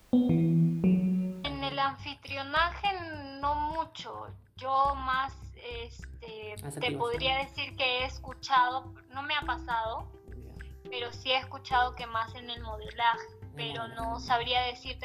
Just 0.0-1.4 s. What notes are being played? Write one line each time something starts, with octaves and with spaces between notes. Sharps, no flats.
B3
E3
F#3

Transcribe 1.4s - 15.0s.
en el anfitrionaje no mucho. Yo más este, te podría decir que he escuchado, no me ha pasado, pero sí he escuchado que más en el modelaje, pero no sabría decirte